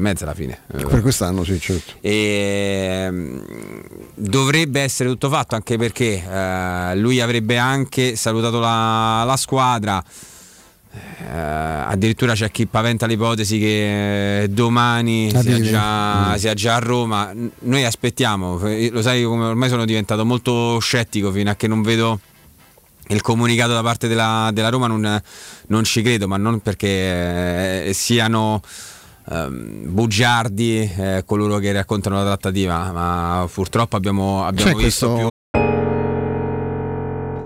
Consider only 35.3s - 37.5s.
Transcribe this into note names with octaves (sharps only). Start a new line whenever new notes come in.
F1 A#3 G#4 D5 G#5 D#7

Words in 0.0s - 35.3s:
mezzo alla fine Per quest'anno, sì, certo. e mm, dovrebbe essere tutto fatto anche perché eh, lui avrebbe anche salutato la, la squadra Eh, addirittura c'è chi paventa l'ipotesi che eh, domani sia già, Mm. sia già a Roma noi aspettiamo eh, lo sai come ormai sono diventato molto scettico fino a che non vedo il comunicato da parte della, della Roma non, non ci credo, ma non perché eh, siano ehm, bugiardi eh, coloro che raccontano la trattativa, ma purtroppo abbiamo, abbiamo C'è visto questo